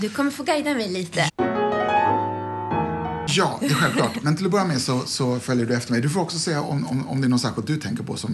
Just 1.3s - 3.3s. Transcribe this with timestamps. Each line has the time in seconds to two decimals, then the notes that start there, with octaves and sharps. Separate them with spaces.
1.39 B2 F#3 A3 F#4
1.55 G#4
1.72 D#5
1.80 F#5
1.88 G#5
1.97 A5
2.05 G#2 F#3 B3
2.71 E2 D#3 A3 G#5
3.05 F#5